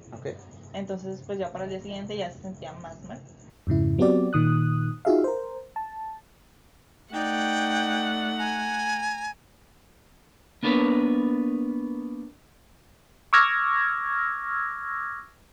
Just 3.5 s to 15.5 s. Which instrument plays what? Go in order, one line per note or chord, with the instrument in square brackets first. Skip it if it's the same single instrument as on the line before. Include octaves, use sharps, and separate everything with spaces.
[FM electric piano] F2 G#2 C#3 E4
F#3 B3 C4 F#4 G4 D5
A#2 D#3 D#6 F#6
D#4 F4 F#4 G#4 E5 F5
A#4 C5
A5
[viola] A3 F#5 [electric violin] D#4 D5 [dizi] G5
[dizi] G#5 [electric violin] A#5
[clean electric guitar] A#3 B3 D4 A#4 B4 C#5
[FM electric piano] C#6 D6 E6 F6 G#6 A#6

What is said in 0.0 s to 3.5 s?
Ok. Entonces, pues ya para el día siguiente ya se sentía más mal.